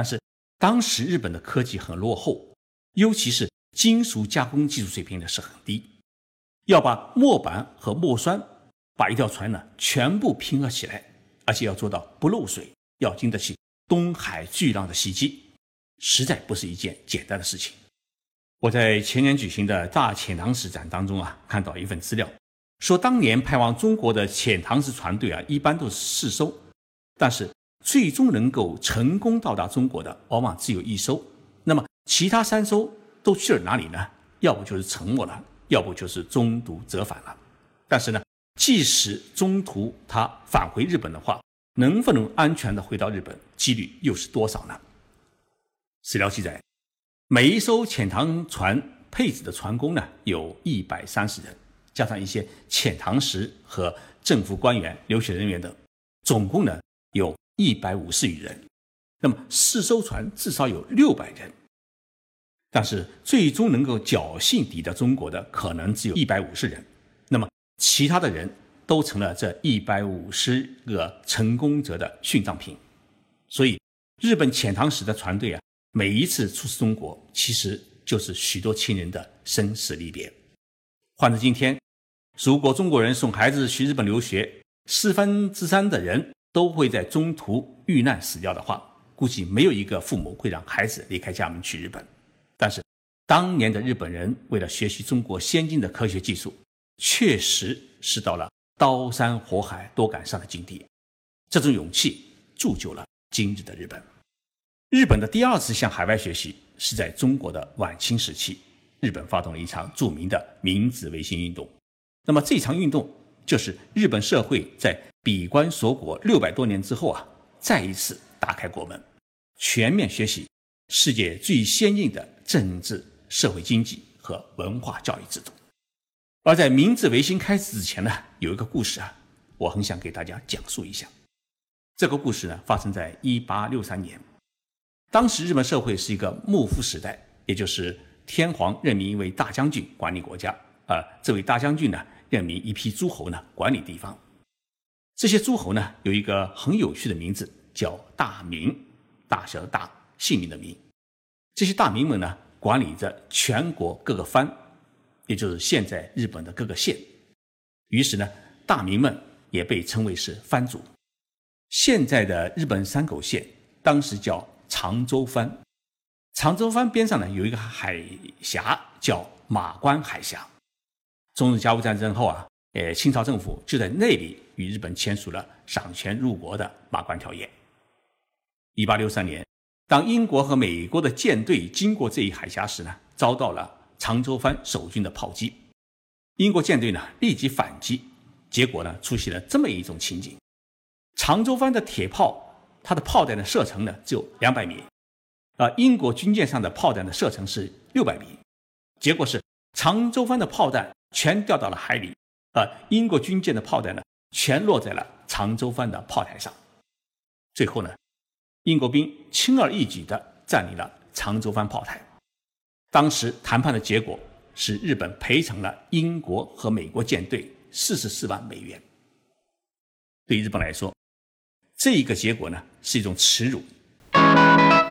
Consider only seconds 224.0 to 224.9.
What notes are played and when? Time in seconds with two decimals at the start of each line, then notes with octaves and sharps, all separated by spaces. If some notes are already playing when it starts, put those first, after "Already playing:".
224.15 E3 G#3 C#4 C#5
224.36 B4
224.58 B4
224.71 E5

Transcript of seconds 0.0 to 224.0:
当时日本的科技很落后，尤其是金属加工技术水平呢是很低，要把木板和木栓。把一条船呢全部拼合起来，而且要做到不漏水，要经得起东海巨浪的袭击，实在不是一件简单的事情。我在前年举行的大遣唐使展当中啊，看到一份资料，说当年派往中国的遣唐使船队啊，一般都是四艘，但是最终能够成功到达中国的，往往只有一艘。那么其他三艘都去了哪里呢？要不就是沉没了，要不就是中途折返了。但是呢？即使中途他返回日本的话，能不能安全的回到日本，几率又是多少呢？史料记载，每一艘遣唐船配置的船工呢，有一百三十人，加上一些遣唐使和政府官员、留学人员等，总共呢有一百五十余人。那么四艘船至少有六百人，但是最终能够侥幸抵达中国的，可能只有一百五十人。那么。其他的人都成了这一百五十个成功者的殉葬品，所以日本遣唐使的船队啊，每一次出使中国，其实就是许多亲人的生死离别。换到今天，如果中国人送孩子去日本留学，四分之三的人都会在中途遇难死掉的话，估计没有一个父母会让孩子离开家门去日本。但是，当年的日本人为了学习中国先进的科学技术。确实是到了刀山火海多赶上的境地，这种勇气铸就了今日的日本。日本的第二次向海外学习是在中国的晚清时期，日本发动了一场著名的明治维新运动。那么这场运动就是日本社会在闭关锁国六百多年之后啊，再一次打开国门，全面学习世界最先进的政治、社会经济和文化教育制度。而在明治维新开始之前呢，有一个故事啊，我很想给大家讲述一下。这个故事呢，发生在一八六三年，当时日本社会是一个幕府时代，也就是天皇任命一位大将军管理国家，啊，这位大将军呢，任命一批诸侯呢管理地方。这些诸侯呢，有一个很有趣的名字，叫大名，大小的大，姓名的名。这些大名们呢，管理着全国各个藩。也就是现在日本的各个县，于是呢，大名们也被称为是藩主。现在的日本山口县当时叫长州藩，长州藩边上呢有一个海峡叫马关海峡。中日甲午战争后啊，呃，清朝政府就在那里与日本签署了赏权入国的马关条约。一八六三年，当英国和美国的舰队经过这一海峡时呢，遭到了。长州藩守军的炮击，英国舰队呢立即反击，结果呢出现了这么一种情景：长州藩的铁炮，它的炮弹的射程呢只有两百米，啊，英国军舰上的炮弹的射程是六百米，结果是长州藩的炮弹全掉到了海里，啊，英国军舰的炮弹呢全落在了长州藩的炮台上，最后呢，英国兵轻而易举地占领了长州藩炮台。当时谈判的结果是日本赔偿了英国和美国舰队四十四万美元。对日本来说，这一个结果呢是一种耻辱，